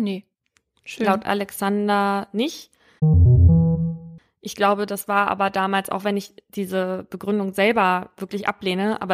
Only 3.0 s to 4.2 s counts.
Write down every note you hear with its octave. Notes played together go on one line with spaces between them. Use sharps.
D#3
F2
B2
F2
E3